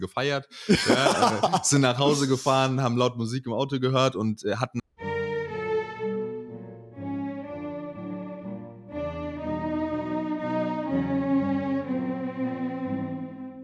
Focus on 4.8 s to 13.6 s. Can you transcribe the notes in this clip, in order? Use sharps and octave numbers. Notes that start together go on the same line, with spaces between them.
F#2 D3 G3 A#4
A#2 F#3 A4
B2 G3
A#2 F#3
G#2 F3 C#4
F2 D3 F3 D4
A2 F#3 D4
A#2 G3
E2 C#3 E3 D4
E2 B2 G3 D#4
B2 F#3
B2 F#3 D#4
E2 C#3 F#3 C#4
G2 D3 G3
A#2 F#3 C4
A#2 F3
G#2 E3 G3